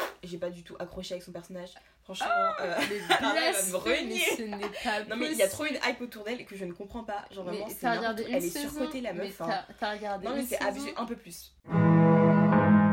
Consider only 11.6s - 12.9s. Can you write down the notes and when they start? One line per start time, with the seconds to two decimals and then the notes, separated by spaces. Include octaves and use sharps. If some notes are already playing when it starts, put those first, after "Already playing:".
11.70 A#2 E3 G#3
12.52 G#2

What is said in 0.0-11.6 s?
j'ai pas du tout accroché avec son personnage. Franchement, euh, me blasphème, renier. mais ce n'est pas non mais il y a trop une hype autour d'elle que je ne comprends pas. Genre vraiment, Mais n'importe regardé une Elle est saison surcotée la meuf. hein. t'as- regardé Non mais c'est abusé, un peu plus.